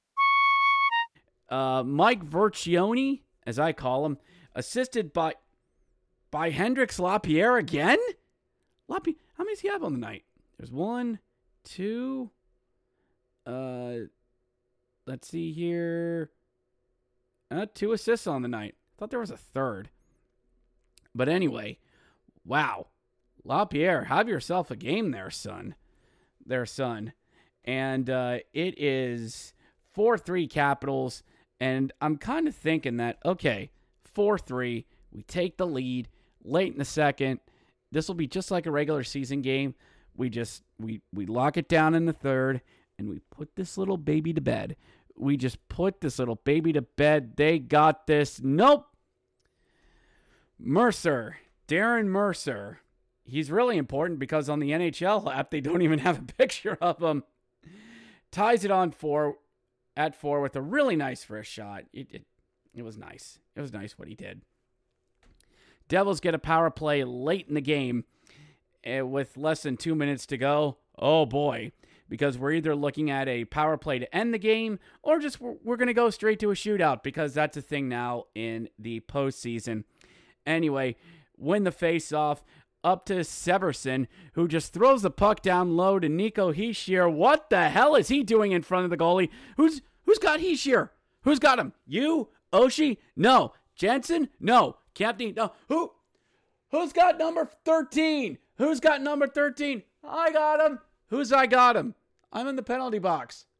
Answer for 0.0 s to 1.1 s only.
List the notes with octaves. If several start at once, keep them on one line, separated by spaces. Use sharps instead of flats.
C#6
A#5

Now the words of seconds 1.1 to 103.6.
Uh, Mike Vercioni, as I call him, assisted by by Hendrix Lapierre again? Lapierre, how many does he have on the night? There's one, two, uh, let's see here. Uh, two assists on the night. Thought there was a third. But anyway, wow. LaPierre, have yourself a game there, son. There, son. And uh, it is 4 3 Capitals. And I'm kind of thinking that, okay, 4 3, we take the lead late in the second. This will be just like a regular season game. We just we we lock it down in the third and we put this little baby to bed. We just put this little baby to bed. They got this. Nope. Mercer, Darren Mercer. He's really important because on the NHL app, they don't even have a picture of him. Ties it on four at four with a really nice first shot. It, it, it was nice. It was nice what he did. Devils get a power play late in the game eh, with less than two minutes to go. Oh boy, because we're either looking at a power play to end the game or just we're, going to go straight to a shootout because that's a thing now in the postseason. Anyway, win the face off up to Severson, who just throws the puck down low to Nico Hischier. What the hell is he doing in front of the goalie? Who's who's got Hischier? Who's got him? You? Oshie? No. Jensen? No. Captain? No. Who? Who's got number 13? Who's got number 13? I got him. Who's I got him? I'm in the penalty box.